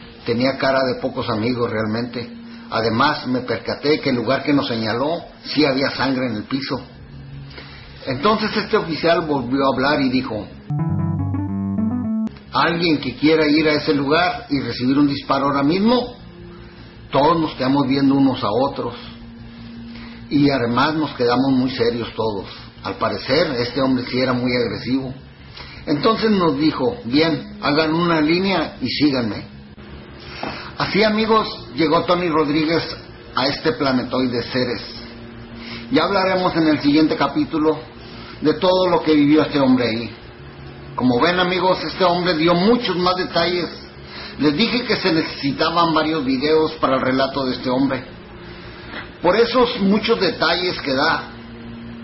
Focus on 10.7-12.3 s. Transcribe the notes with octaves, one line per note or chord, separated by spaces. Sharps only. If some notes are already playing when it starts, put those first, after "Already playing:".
Already playing: D3
E3
G2
E3
G2 C#4
C#4
D4
G2
G2 A3
B3
A3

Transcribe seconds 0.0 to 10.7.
tenía cara de pocos amigos realmente. Además me percaté que el lugar que nos señaló sí había sangre en el piso. Entonces este oficial volvió a hablar y dijo,